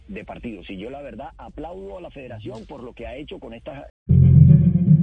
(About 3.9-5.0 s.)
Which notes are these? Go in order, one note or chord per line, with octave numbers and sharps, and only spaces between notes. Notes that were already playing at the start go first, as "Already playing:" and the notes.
F1 F2 C3 F3
F3
D#3 F#3
D#3 F#3
F3
F3
D#3 F#3